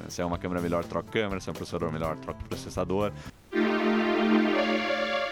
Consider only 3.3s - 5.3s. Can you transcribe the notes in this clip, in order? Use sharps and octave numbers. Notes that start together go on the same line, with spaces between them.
A3 D#4 F4 G4
C#5 D5 F5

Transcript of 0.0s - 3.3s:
Né? Se é uma câmera melhor, troca câmera. Se é um processador melhor, troca o processador.